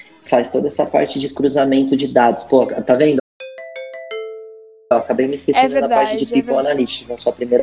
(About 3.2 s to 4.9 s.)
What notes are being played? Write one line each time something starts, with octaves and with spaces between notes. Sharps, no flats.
C5 D#7
E5
C5 C#7
E5
A4 C7